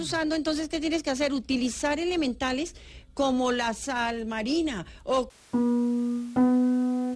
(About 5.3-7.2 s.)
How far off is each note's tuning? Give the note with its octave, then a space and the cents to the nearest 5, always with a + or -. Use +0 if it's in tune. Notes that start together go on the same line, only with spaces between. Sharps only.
B3 -45
B3 +25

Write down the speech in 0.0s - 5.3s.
usando, entonces ¿qué tienes que hacer? Utilizar elementales como la sal marina o